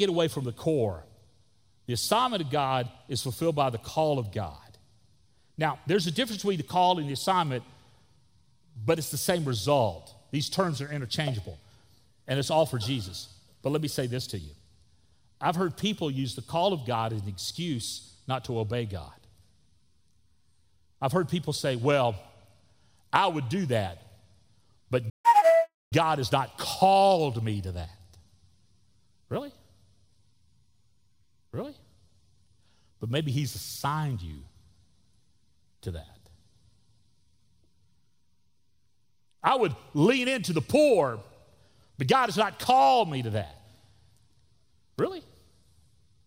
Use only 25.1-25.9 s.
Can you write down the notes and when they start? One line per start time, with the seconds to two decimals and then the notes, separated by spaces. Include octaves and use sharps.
25.26 A#5
25.35 G#5
25.44 E5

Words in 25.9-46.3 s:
God has not called me to that. Really? Really? But maybe He's assigned you to that. I would lean into the poor, but God has not called me to that. Really?